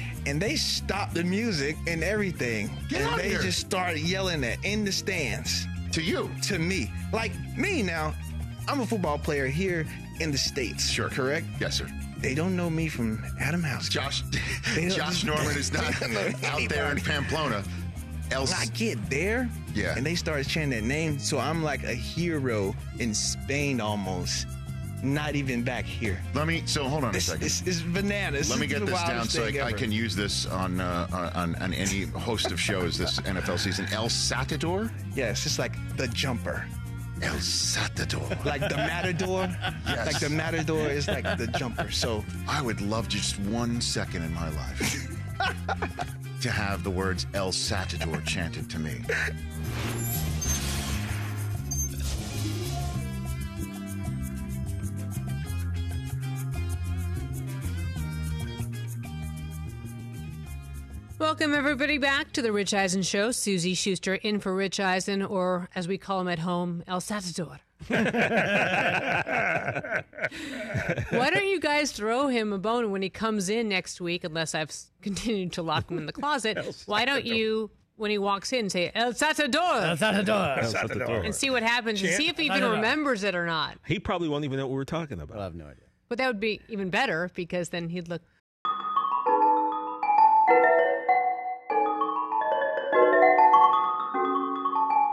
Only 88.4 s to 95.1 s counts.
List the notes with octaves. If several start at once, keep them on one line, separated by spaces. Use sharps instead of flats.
D#6
D#6
C#6
B5
D#4 G#4 B4 A5
A5
E6
D#6
B5
G#5
A5
E4 B4 F#5
E5
C#5
F#5
D#4 A4 C#5 G#5
D#6
C#6
B5
A5
D#5
C#5
D#5
C#5
D#4 F#4 B4 D#5
C#5
E5
F#5
A5
C#6
C#6
D#6
D#6
E6
C#4 F#4 A4 D#6
D#6
C#6
D#6
C#6
A5
G#5